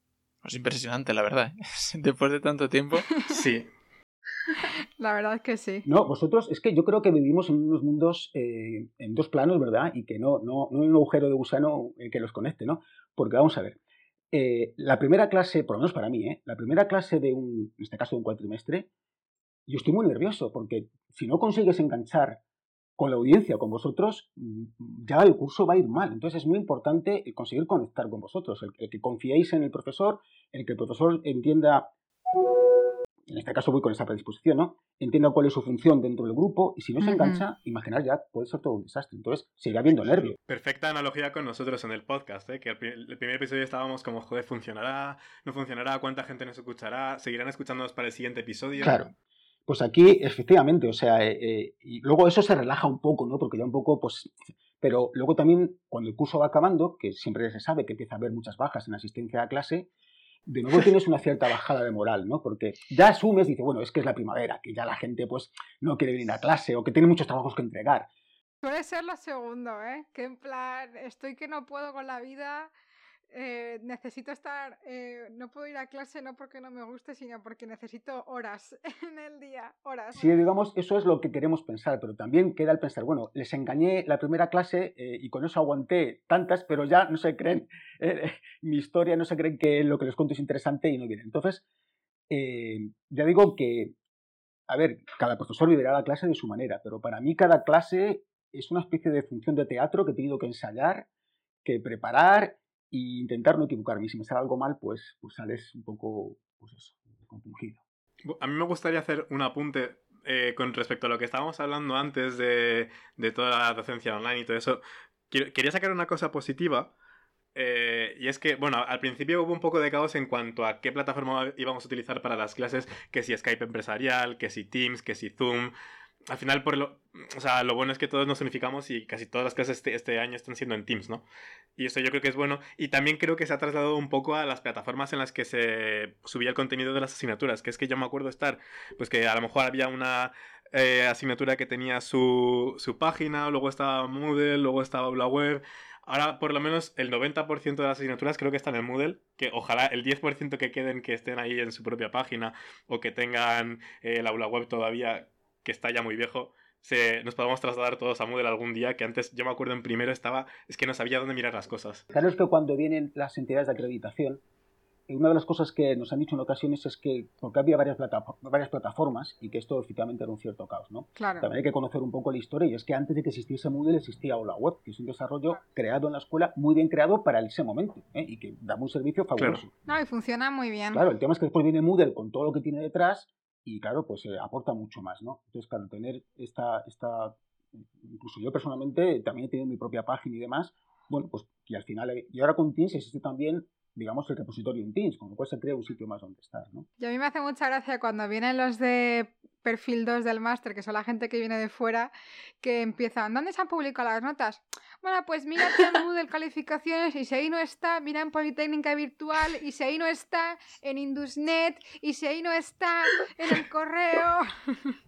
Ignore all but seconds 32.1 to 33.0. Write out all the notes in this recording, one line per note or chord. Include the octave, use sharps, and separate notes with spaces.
F#5
F#4
B4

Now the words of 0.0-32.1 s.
Es impresionante, la verdad. ¿eh? Después de tanto tiempo. Sí. La verdad es que sí. No, vosotros, es que yo creo que vivimos en unos mundos eh, en dos planos, ¿verdad? Y que no, no, no hay un agujero de gusano eh, que los conecte, ¿no? Porque vamos a ver, eh, la primera clase, por lo menos para mí, ¿eh? La primera clase de un, en este caso de un cuatrimestre, yo estoy muy nervioso porque si no consigues enganchar con la audiencia, con vosotros, mm, ya el curso va a ir mal. Entonces es muy importante conseguir conectar con vosotros, el que confiéis en el profesor, el que el profesor entienda